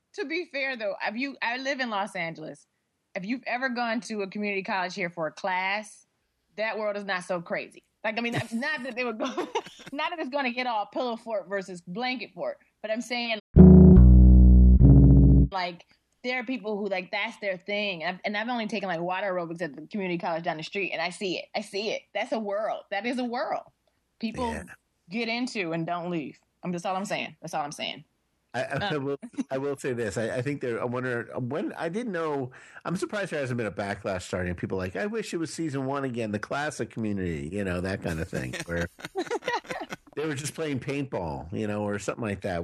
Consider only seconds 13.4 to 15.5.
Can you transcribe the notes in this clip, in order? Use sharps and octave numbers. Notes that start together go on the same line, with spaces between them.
D#2 F#3
B1
B1 C#3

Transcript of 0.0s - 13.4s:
To be fair, though, have you? I live in Los Angeles if you've ever gone to a community college here for a class, that world is not so crazy. Like, I mean, not that they would go, not that it's going to get all pillow fort versus blanket fort, but I'm saying